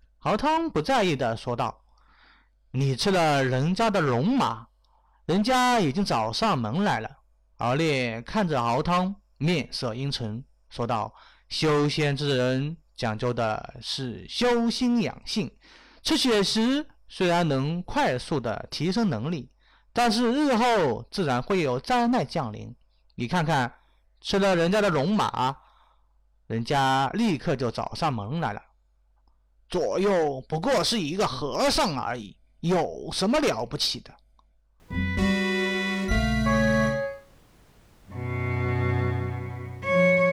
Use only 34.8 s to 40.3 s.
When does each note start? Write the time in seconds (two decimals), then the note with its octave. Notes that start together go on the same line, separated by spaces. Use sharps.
34.90 F2 F#3 B4
35.17 G3 C4 F#4 B4
36.08 A#1 C#3 A3 F5 B6
36.46 G#4 C#5
38.09 F#2 B2
39.84 F3 C#5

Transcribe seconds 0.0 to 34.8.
敖汤不在意的说道：“你吃了人家的龙马，人家已经找上门来了。”敖烈看着敖汤，面色阴沉，说道：“修仙之人讲究的是修心养性，吃血食虽然能快速的提升能力。”但是日后自然会有灾难降临。你看看，吃了人家的龙马，人家立刻就找上门来了。左右不过是一个和尚而已，有什么了不起的？